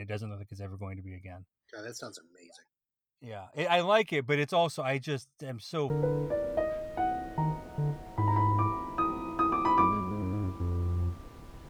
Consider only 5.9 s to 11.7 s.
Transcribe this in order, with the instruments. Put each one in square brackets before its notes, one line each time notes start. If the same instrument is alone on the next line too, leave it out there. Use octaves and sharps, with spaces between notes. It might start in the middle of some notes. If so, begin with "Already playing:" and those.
Already playing: [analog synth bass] D3 [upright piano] A#4
[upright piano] B4
D5
D#5
F#5
[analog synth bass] D#3 [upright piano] A#5
[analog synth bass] D3
[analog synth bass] G#2 [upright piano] B5
[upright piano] A#5
B5
D6
D#6
D#6
D6
B5
[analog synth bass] F#2 [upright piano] D6
[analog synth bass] G#2
F#2
G#2
F#2
G#2
F#2
F2